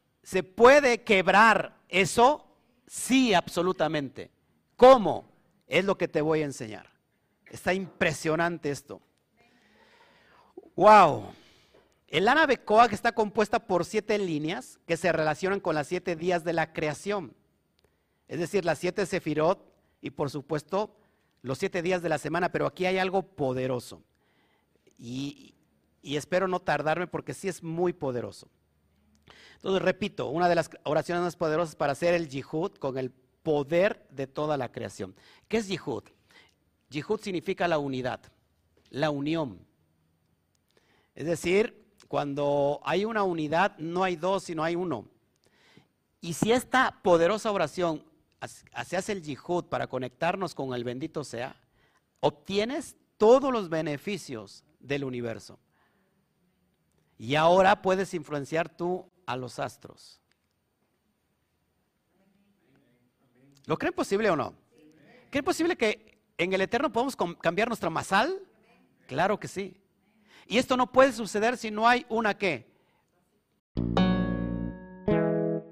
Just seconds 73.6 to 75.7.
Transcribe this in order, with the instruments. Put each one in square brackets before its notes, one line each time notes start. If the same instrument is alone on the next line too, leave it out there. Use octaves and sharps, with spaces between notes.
[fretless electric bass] A#1
[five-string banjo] F#3
[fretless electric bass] E3 G#3